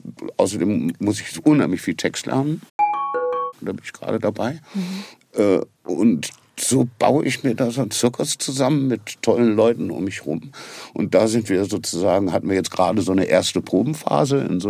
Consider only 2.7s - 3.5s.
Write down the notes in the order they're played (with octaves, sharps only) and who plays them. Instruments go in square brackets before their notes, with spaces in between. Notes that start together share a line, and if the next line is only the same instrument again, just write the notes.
[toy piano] G#5
C#6
B4
C#6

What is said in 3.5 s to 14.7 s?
Da bin ich gerade dabei. Äh, und so baue ich mir da so einen Zirkus zusammen mit tollen Leuten um mich rum. Und da sind wir sozusagen, hatten wir jetzt gerade so eine erste Probenphase in so